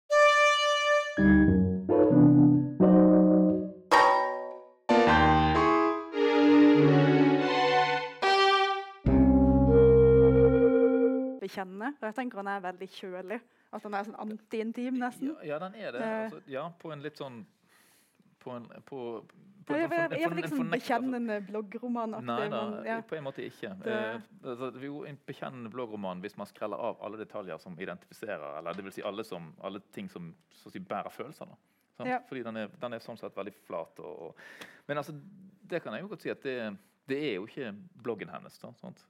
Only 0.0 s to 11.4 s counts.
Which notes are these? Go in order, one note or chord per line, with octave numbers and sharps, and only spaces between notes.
D5
D2 G3 D#4 G#6
F#2
D#4 F4 A4 B4 C#5
C3 E3 B3 D4
F#3 D#4 F#4 C5 D5 D#5
B2 C#5 G5 A#5
A#3 B3 F4 D5 A5
D#2 G5 C6 G6
E4 G#4 C6 C#6
D4 G#4 A#4
D3 C#4 F#4
B4 F#5 A5 C6
G4
C2 C3 C#4
A#4
C4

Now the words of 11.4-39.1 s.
bekjennende? For jeg tenker han er veldig kjølig. At han er sånn anti-intim, nesten. Ja, ja, den er det. Altså, ja, på en litt sånn På en, på, på jeg, en jeg, jeg, forne- liksom bekjennende bloggroman. Nei da, ja. på en måte ikke. Det- Eh, altså, jo en bekjennende bloggroman hvis man skreller av alle detaljer som identifiserer, eller det vil si alle, som, alle ting som si, bærer følelser. Da. Sant? Ja. Fordi den er, den er sånn sett veldig flat. Og, og, men altså, det kan jeg jo godt si at det, det er jo ikke bloggen hennes. Da, sant?